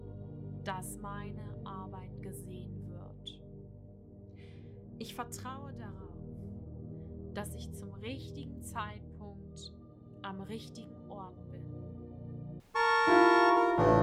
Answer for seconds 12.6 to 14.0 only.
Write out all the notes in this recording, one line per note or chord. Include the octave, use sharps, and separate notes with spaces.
A#4 A5 C#6
E4 F4 G4
A#4
A1 A3 D4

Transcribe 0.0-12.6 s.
dass meine Arbeit gesehen wird. Ich vertraue darauf, dass ich zum richtigen Zeitpunkt am richtigen Ort bin.